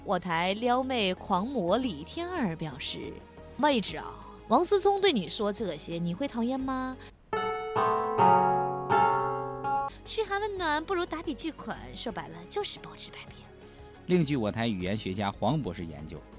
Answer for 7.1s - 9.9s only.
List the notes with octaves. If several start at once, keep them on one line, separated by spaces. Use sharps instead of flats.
A4 F#5
A3 B3 C4
C#3 F#3 C#4 G#4
C3 C#4 A4 F5
C#4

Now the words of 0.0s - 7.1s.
我台撩妹狂魔李天二表示：“妹子啊，王思聪对你说这些，你会讨厌吗？